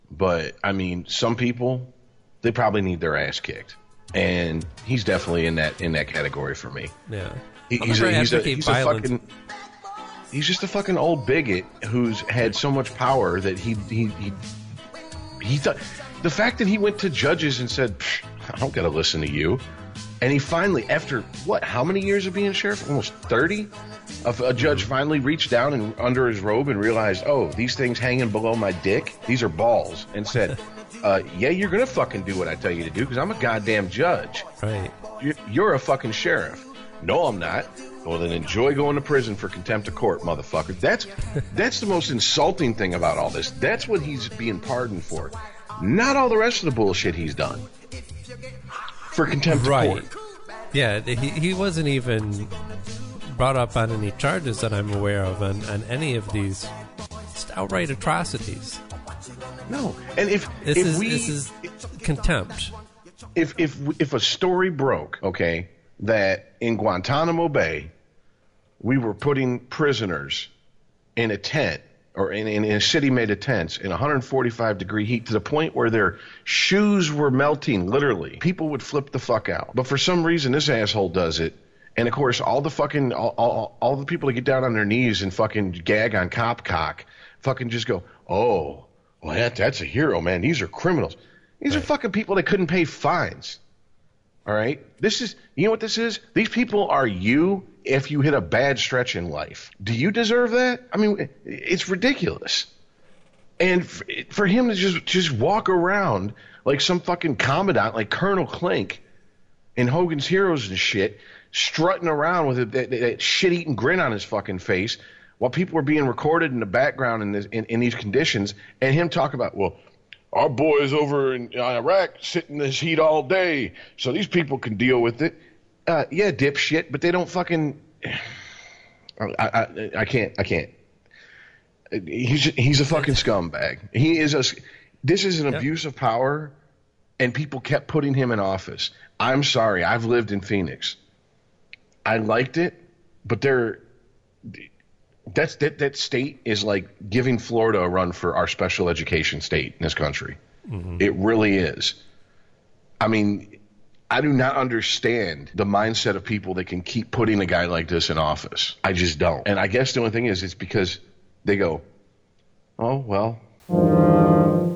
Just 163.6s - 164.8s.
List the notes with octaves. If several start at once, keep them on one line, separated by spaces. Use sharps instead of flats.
E2 G2 D#3 F3